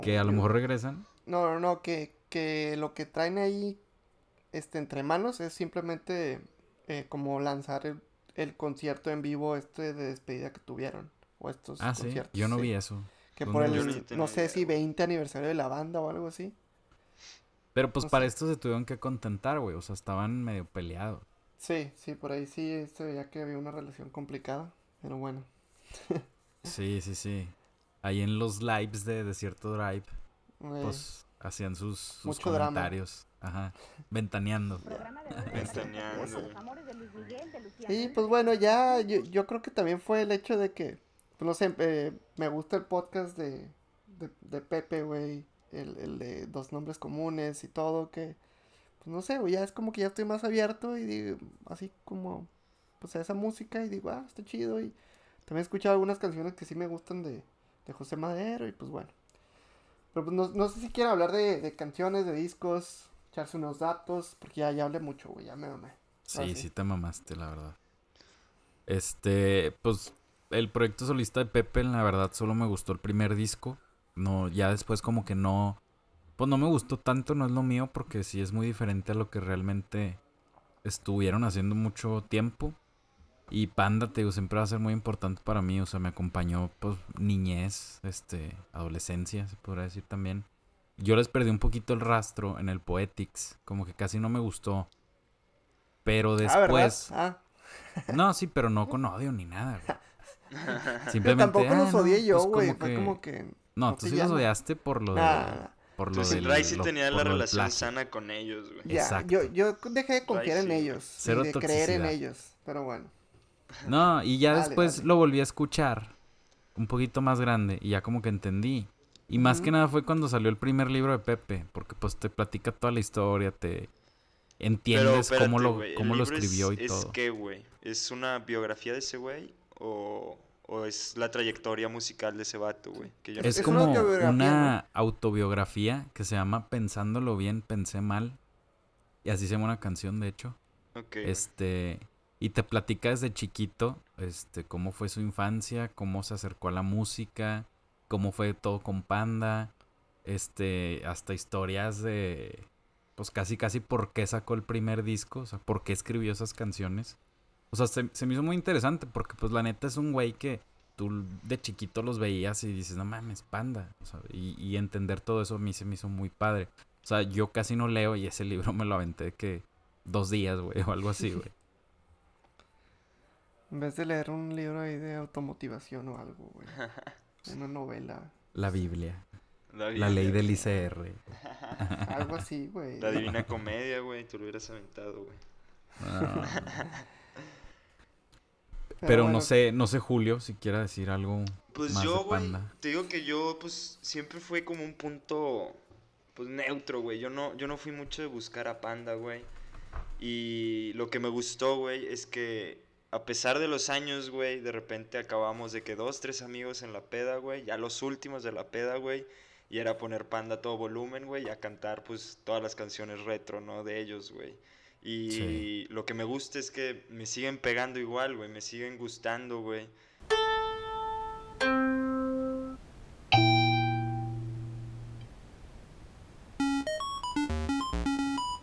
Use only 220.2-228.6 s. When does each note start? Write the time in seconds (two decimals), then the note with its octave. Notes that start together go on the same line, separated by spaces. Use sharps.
220.30 A4
221.61 C4
223.34 A#2 E4 G5
226.60 C#4
226.87 D#5
227.00 C#6
227.23 B5
227.36 D4
227.50 D#2
227.69 C#4
227.81 C6
227.93 A#1
228.06 C#4
228.19 C#4
228.38 B5